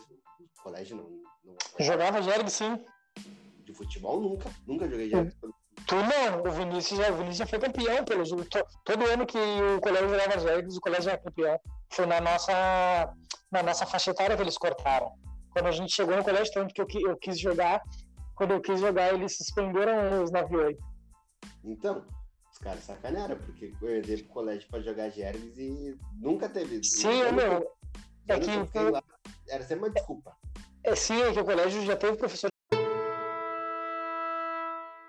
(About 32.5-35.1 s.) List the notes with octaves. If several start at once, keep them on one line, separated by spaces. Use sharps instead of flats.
E4 A4